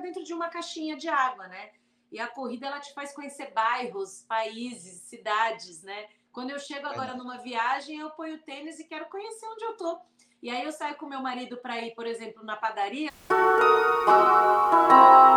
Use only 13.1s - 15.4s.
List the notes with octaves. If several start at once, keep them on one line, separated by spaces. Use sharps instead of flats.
F#4 A4
A#4 D#6
G#3 F#4 D6 E6
E4
C4 A#5 E6